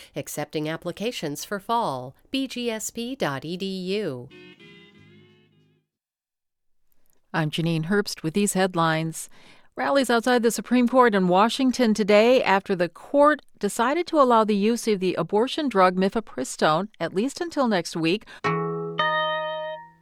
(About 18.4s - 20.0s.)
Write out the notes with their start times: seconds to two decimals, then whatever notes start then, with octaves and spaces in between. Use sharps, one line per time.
18.44 E3 F#4 G#4 E6
18.99 D#5 A#5 A6 A#6